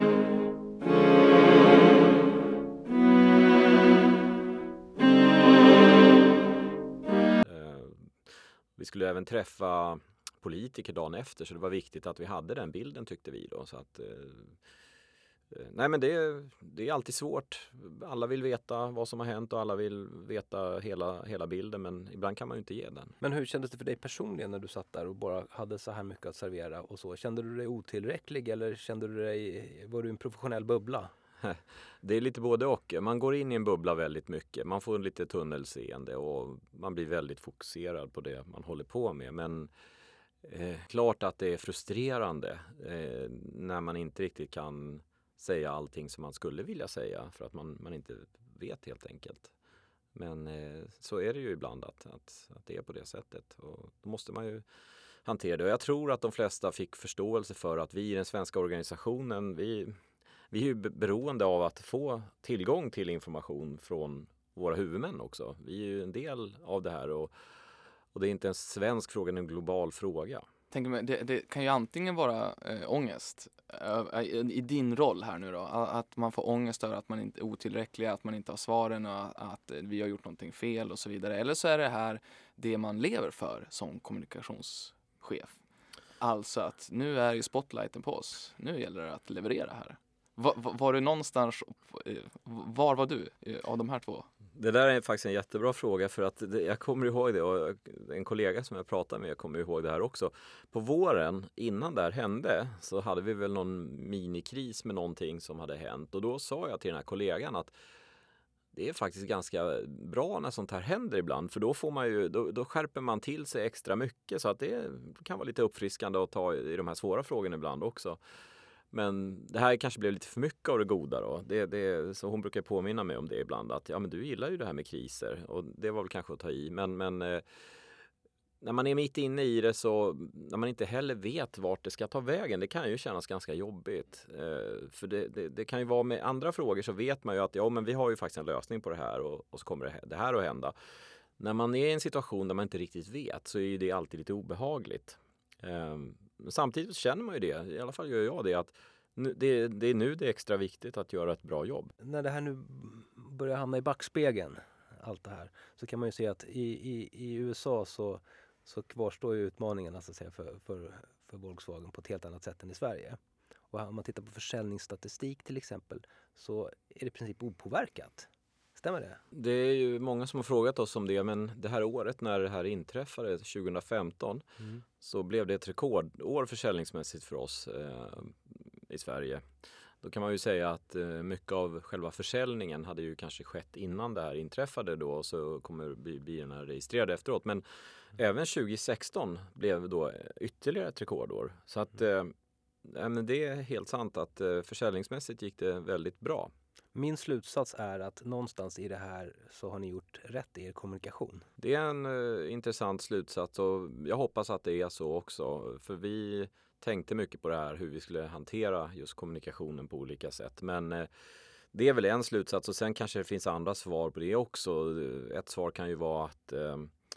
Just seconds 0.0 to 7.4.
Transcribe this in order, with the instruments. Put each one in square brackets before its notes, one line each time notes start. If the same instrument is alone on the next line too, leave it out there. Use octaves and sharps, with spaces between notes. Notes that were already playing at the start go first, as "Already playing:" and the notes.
Already playing: [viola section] D#3 G#3 C4
D3 F3 G#3 C#4
F#3 B3 E4
D3 G3 C4 D#4
G3 A#3 D#4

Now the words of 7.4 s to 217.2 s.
Eh, vi skulle även träffa politiker dagen efter så det var viktigt att vi hade den bilden tyckte vi då. Så att, Eh, nej men det är, det är alltid svårt. Alla vill veta vad som har hänt och alla vill veta hela, hela bilden men ibland kan man ju inte ge den. Men hur kändes det för dig personligen när du satt där och bara hade så här mycket att servera och så? Kände du dig otillräcklig eller kände du dig, var du en professionell bubbla? Det är lite både och. Man går in i en bubbla väldigt mycket. Man får lite tunnelseende och man blir väldigt fokuserad på det man håller på med. Men eh, klart att det är frustrerande eh, när man inte riktigt kan säga allting som man skulle vilja säga för att man, man inte vet helt enkelt. Men eh, så är det ju ibland att, att, att det är på det sättet och då måste man ju hantera det. Och jag tror att de flesta fick förståelse för att vi i den svenska organisationen, vi, vi är ju beroende av att få tillgång till information från våra huvudmän också. Vi är ju en del av det här och, och det är inte en svensk fråga, det är en global fråga tänker mig, det, det, kan ju antingen vara äh, ångest äh, i din roll här nu då, att man får ångest över att man inte är otillräcklig, att man inte har svaren och att vi har gjort någonting fel och så vidare. Eller så är det här det man lever för som kommunikationschef. Alltså att nu är ju spotlighten på oss, nu gäller det att leverera här. Eh, var, var, du någonstans, var var du av de här två? Det där är faktiskt en jättebra fråga för att jag kommer ihåg det och en kollega som jag pratade med kommer ihåg det här också. På våren innan det här hände så hade vi väl någon minikris med någonting som hade hänt och då sa jag till den här kollegan att det är faktiskt ganska bra när sånt här händer ibland för då får man ju, då, då skärper man till sig extra mycket så att det kan vara lite uppfriskande att ta i de här svåra frågorna ibland också. Men det här kanske blev lite för mycket av det goda då. Det, det, så hon brukar påminna mig om det ibland att ja men du gillar ju det här med kriser och det var väl kanske att ta i men, men eh, när man är mitt inne i det så när man inte heller vet vart det ska ta vägen det kan ju kännas ganska jobbigt. Eh, för det, det, det, kan ju vara med andra frågor så vet man ju att ja men vi har ju faktiskt en lösning på det här och, och så kommer det, det här att hända. När man är i en situation där man inte riktigt vet så är det alltid lite obehagligt. Um, samtidigt känner man ju det, i alla fall gör jag det, att det, det, är nu det är extra viktigt att göra ett bra jobb. När det här nu börjar hamna i backspegeln, allt det här, så kan man ju se att i, i, i USA så, så kvarstår ju utmaningarna så att säga, för, för, för Volkswagen på ett helt annat sätt än i Sverige. Och om man tittar på försäljningsstatistik till exempel så är det i princip opåverkat. Stämmer det? Det är ju många som har frågat oss om det men det här året när det här inträffade 2015 mm. Så blev det ett rekordår försäljningsmässigt för oss eh, i Sverige. Då kan man ju säga att eh, mycket av själva försäljningen hade ju kanske skett innan det här inträffade då och så kommer bilarna registrerade efteråt. Men mm. även 2016 blev då ytterligare ett rekordår. Så att mm. eh, det är helt sant att eh, försäljningsmässigt gick det väldigt bra. Min slutsats är att någonstans i det här så har ni gjort rätt i er kommunikation. Det är en uh, intressant slutsats och jag hoppas att det är så också. För vi tänkte mycket på det här hur vi skulle hantera just kommunikationen på olika sätt. Men uh, det är väl en slutsats och sen kanske det finns andra svar på det också. Ett svar kan ju vara att uh,